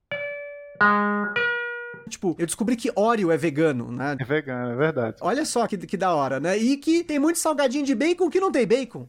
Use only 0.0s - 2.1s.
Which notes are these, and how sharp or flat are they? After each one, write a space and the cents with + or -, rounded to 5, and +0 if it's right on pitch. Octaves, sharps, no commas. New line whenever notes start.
D5 -30
G#3 -15
A#4 +45